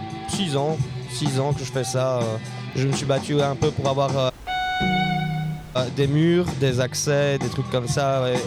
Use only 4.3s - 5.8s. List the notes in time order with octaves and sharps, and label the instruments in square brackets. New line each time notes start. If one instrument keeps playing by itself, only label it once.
[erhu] F#5
[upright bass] D#3 F#3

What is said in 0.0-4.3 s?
6 ans, 6 ans que je fais ça. je me suis battu un peu pour avoir